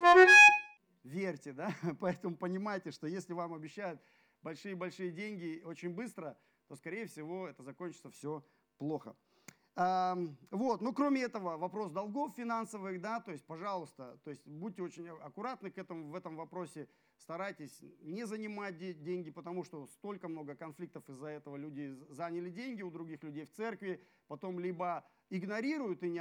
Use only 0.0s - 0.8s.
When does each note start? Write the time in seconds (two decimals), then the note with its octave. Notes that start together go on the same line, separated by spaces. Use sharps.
0.03 F4
0.15 F#4
0.27 G#5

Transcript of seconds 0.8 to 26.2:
верьте, да, поэтому понимайте, что если вам обещают большие-большие деньги очень быстро, то, скорее всего, это закончится все плохо. Вот, ну кроме этого, вопрос долгов финансовых, да, то есть, пожалуйста, то есть будьте очень аккуратны к этому, в этом вопросе, старайтесь не занимать деньги, потому что столько много конфликтов из-за этого люди заняли деньги у других людей в церкви, потом либо игнорируют и не